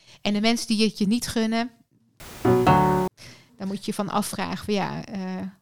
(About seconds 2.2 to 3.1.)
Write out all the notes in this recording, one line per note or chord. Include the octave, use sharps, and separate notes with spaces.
B2 F#3
D2 F#3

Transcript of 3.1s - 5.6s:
dan moet je van afvragen, van, ja, eh,